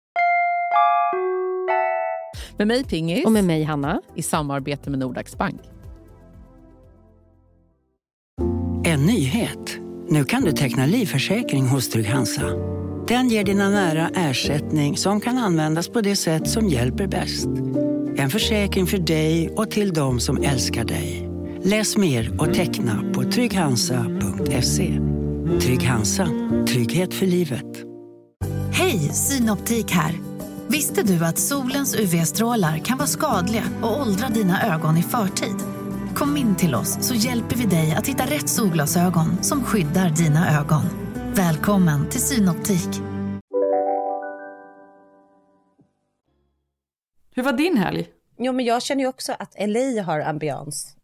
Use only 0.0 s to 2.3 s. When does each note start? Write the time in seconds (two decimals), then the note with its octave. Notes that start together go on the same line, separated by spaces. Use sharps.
0.16 F5 C7
0.71 F5 G#5 D6
1.13 F#4
1.68 E5 F#5 A5